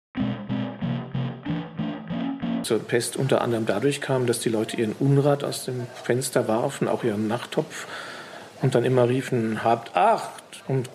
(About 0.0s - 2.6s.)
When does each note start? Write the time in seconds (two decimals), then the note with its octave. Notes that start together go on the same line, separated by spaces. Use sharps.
0.17 B2 G#3 C4
0.49 B2 G#3 C4
0.82 C3 F3 A#3
1.14 C3 F3 A#3
1.46 E3 A3 D4
1.78 E3 A3 D4
2.10 F3 A#3 C#4
2.42 F3 A#3 C#4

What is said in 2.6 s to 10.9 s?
zur Pest unter anderem dadurch kam, dass die Leute ihren Unrat aus dem Fenster warfen, auch ihren Nachttopf und dann immer riefen, habt Acht! Und